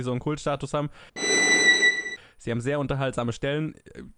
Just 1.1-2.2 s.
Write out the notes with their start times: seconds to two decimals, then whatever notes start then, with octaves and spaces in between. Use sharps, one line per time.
1.20 B6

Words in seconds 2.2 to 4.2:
Sie haben sehr unterhaltsame Stellen.